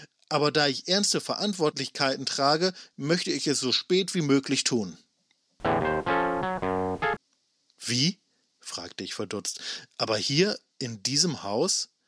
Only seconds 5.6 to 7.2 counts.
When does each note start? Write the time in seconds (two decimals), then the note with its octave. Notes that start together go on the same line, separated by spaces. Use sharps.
5.65 E2 A2 D3 E3
5.81 D#2 C5
6.06 F3 C#4 A4
6.43 F#3
6.62 F#2
7.02 G#4 A4 F5 G#5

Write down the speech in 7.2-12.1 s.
Wie? fragte ich verdutzt. Aber hier in diesem Haus?